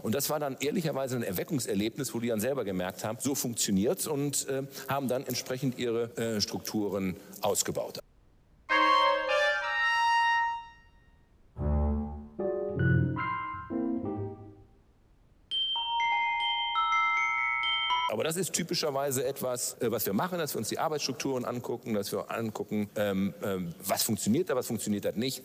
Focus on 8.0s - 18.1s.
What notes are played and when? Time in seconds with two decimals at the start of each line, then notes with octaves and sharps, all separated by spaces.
8.70 D#4 C5 C#5 C6
9.29 D5 G#5 F6 G6
9.64 A#5 E6
11.57 D2
12.39 G3 F4 F#4 G#4 D5
12.75 F#2 A2 C3 F3 E4 F#6
12.98 D#4
13.16 B5 C6 E6 F6 G6 C7
13.70 A#3 C4 E4
14.03 G#2 D#4 G4
15.51 G7
15.76 A#5
16.00 C7
16.12 G#5
16.40 G7
16.75 E6
16.92 C7
17.17 C#7
17.38 B6
17.63 G7
17.90 B5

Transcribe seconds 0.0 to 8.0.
Und das war dann ehrlicherweise ein Erweckungserlebnis Erlebnis, wo die dann selber gemerkt haben, so funktioniert's und äh, haben dann entsprechend ihre äh, Strukturen ausgebaut.